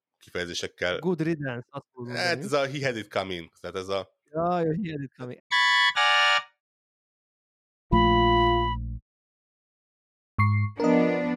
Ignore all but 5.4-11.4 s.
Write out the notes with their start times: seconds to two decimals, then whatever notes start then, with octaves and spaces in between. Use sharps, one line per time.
5.51 B5 C#6 G#6 A6
5.96 D5 F#5 G#5 A#5 F6 A6
7.92 A#1 F3 A3 F4 B5
10.38 G#2 C#6 C7
10.80 F3 B3 D4 A#4 D#5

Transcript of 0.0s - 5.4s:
kifejezésekkel. Good riddance, azt. Hát ez a he had it coming. Tehát ez a... Ja, he had it coming.